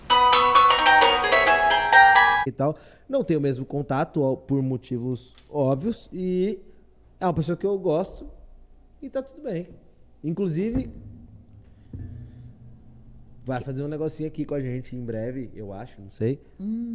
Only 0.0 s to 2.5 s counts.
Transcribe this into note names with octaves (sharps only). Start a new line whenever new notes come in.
B3 B5 D#6
B3 C#6 E6
B3 C#6 E6
A#5 C#6
D#4
G5 A#5
B3 A#4 C#5
G#4
C#5 E5
G#4 E5 G#5
G#4 G5 A#5
A#3 G5 A#5
A#3 G#5 B5